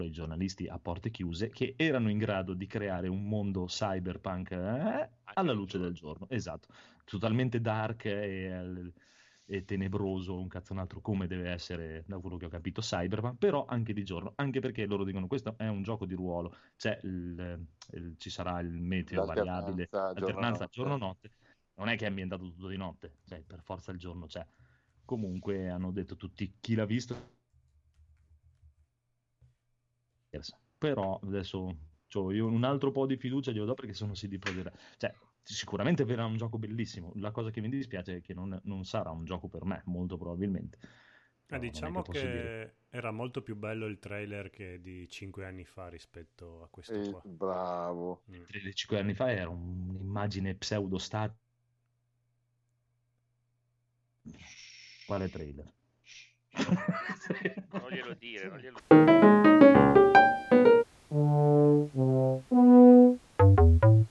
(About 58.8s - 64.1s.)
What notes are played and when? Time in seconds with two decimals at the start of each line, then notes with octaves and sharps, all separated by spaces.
58.91 D#3
59.08 E4
59.22 G#3
59.44 D#4
59.61 C#4
59.75 C#2
59.95 G4
60.15 G5
60.51 B3
60.65 A#4
61.13 D3
61.96 C3
62.53 B3
63.39 G2
63.58 E2
63.83 A2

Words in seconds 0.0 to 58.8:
ai giornalisti a porte chiuse che erano in grado di creare un mondo cyberpunk eh, alla luce del giorno, esatto, totalmente dark e, e tenebroso, un cazzo un altro come deve essere, da quello che ho capito, cyberpunk, però anche di giorno, anche perché loro dicono questo è un gioco di ruolo, c'è il- il- ci sarà il meteo variabile, giorno-notte. alternanza giorno-notte, non è che è ambientato tutto di notte, cioè per forza il giorno c'è. Comunque hanno detto tutti chi l'ha visto. Però adesso c'ho io un altro po' di fiducia glielo do perché sono CD Projekt. Cioè, sicuramente verrà un gioco bellissimo. La cosa che mi dispiace è che non, non sarà un gioco per me, molto probabilmente. Eh, diciamo che, dire. era molto più bello il trailer che di 5 anni fa rispetto a questo Eh, qua. bravo. Mm. 5 anni fa era un'immagine pseudo-statica. Quale trailer? Non glielo dire, non glielo